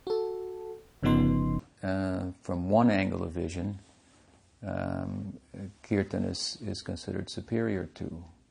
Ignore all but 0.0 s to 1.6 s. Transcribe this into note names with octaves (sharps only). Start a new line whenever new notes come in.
F#4 A4
G1 C#3 F3 B3 D#4 C6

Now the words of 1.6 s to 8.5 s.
uh, from one angle of vision, um, kirtan is, is considered superior to